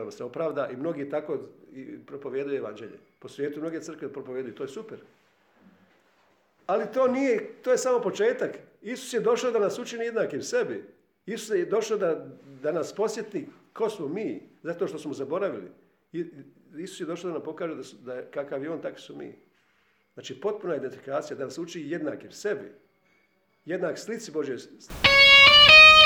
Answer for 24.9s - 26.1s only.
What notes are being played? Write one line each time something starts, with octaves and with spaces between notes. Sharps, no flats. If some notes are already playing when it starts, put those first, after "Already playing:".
C#5
D5
D#5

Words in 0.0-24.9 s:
nam se opravda i mnogi tako propovijedaju evanđelje. Po svijetu mnoge crkve propovijedaju, to je super. Ali to nije, to je samo početak. Isus je došao da nas učini jednakim sebi. Isus je došao da, da nas posjeti ko smo mi, zato što smo zaboravili. Isus je došao da nam pokaže da, da kakav je on, takvi su mi. Znači potpuna identifikacija da nas uči jednakim sebi. Jednak slici Božje,